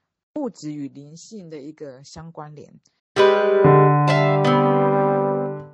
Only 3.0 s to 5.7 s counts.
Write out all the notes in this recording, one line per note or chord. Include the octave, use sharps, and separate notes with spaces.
G3 G#3 B4
D3
G3 E5 F5 A5
B3 C4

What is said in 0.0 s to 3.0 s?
物质与灵性的一个相关联。